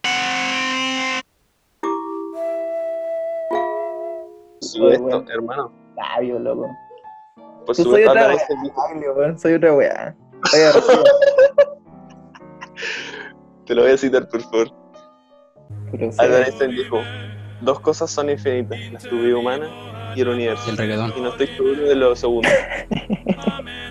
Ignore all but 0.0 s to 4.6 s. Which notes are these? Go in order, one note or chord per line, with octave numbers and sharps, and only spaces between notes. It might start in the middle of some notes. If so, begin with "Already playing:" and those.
C4 F#5
E4 G4 D6
E5
F4 G#4 F5